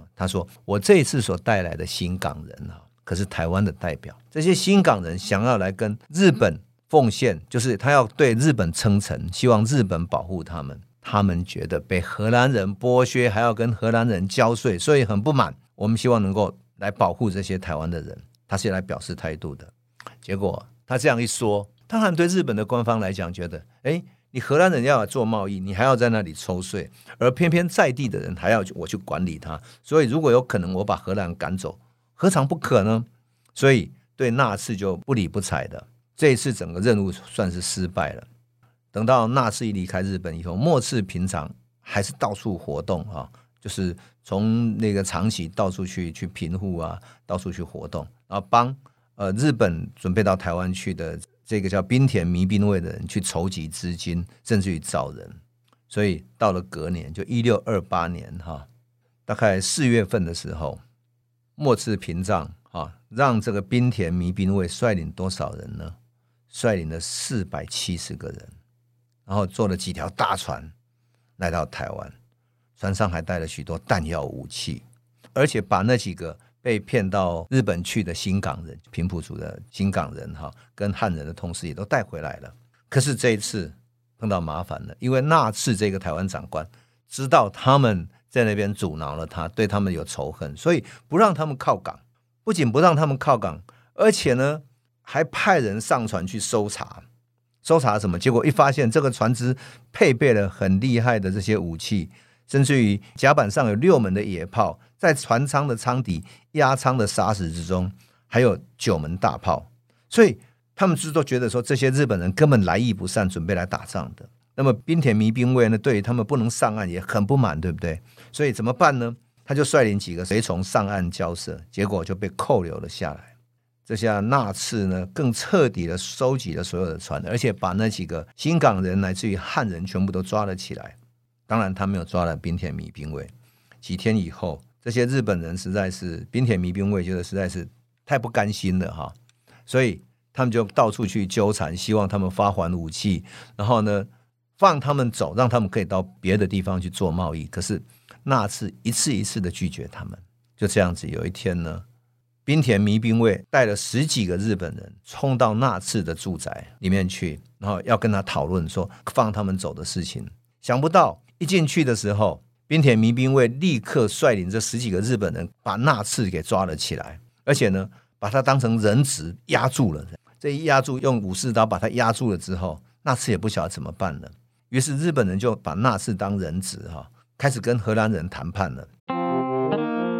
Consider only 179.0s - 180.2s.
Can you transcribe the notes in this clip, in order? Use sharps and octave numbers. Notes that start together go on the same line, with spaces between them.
F3 C4
C3
C3
D#3
G#3
A#3 D#4
F3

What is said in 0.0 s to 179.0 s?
他说：“我这一次所带来的新港人哈。”可是台湾的代表，这些新港人想要来跟日本奉献，就是他要对日本称臣，希望日本保护他们。他们觉得被荷兰人剥削，还要跟荷兰人交税，所以很不满。我们希望能够来保护这些台湾的人，他是来表示态度的。结果他这样一说，当然对日本的官方来讲，觉得，哎，你荷兰人要来做贸易，你还要在那里抽税，而偏偏在地的人还要我去管理他，所以如果有可能，我把荷兰赶走，何尝不可呢？所以对纳粹就不理不睬的。这一次整个任务算是失败了。等到纳粹一离开日本以后，末次平常还是到处活动啊，就是从那个长崎到处去去平户啊，到处去活动，然后帮呃日本准备到台湾去的这个叫滨田弥兵卫的人去筹集资金，甚至于找人。所以到了隔年，就一六二八年哈，大概四月份的时候，末次屏障啊，让这个滨田弥兵卫率领多少人呢？率领了四百七十个人。然后坐了几条大船来到台湾，船上还带了许多弹药武器，而且把那几个被骗到日本去的新港人、平埔族的新港人哈，跟汉人的同事也都带回来了。可是这一次碰到麻烦了，因为那次这个台湾长官知道他们在那边阻挠了他，对他们有仇恨，所以不让他们靠港。不仅不让他们靠港，而且呢，还派人上船去搜查。搜查什么？结果一发现，这个船只配备了很厉害的这些武器，甚至于甲板上有六门的野炮，在船舱的舱底压舱的沙石之中，还有九门大炮。所以他们是都觉得说，这些日本人根本来意不善，准备来打仗的。那么滨田弥兵卫呢，对于他们不能上岸也很不满，对不对？所以怎么办呢？他就率领几个随从上岸交涉，结果就被扣留了下来。这下那次呢，更彻底的收集了所有的船，而且把那几个新港人乃至于汉人全部都抓了起来。当然，他没有抓了滨田弥兵卫。几天以后，这些日本人实在是滨田弥兵卫觉得实在是太不甘心了哈，所以他们就到处去纠缠，希望他们发还武器，然后呢，放他们走，让他们可以到别的地方去做贸易。可是那次一次一次的拒绝他们，就这样子。有一天呢。滨田弥兵卫带了十几个日本人冲到那次的住宅里面去，然后要跟他讨论说放他们走的事情。想不到一进去的时候，滨田民兵卫立刻率领这十几个日本人把那次给抓了起来，而且呢，把他当成人质压住了。这一压住，用武士刀把他压住了之后，那次也不晓得怎么办了。于是日本人就把那次当人质哈，开始跟荷兰人谈判了。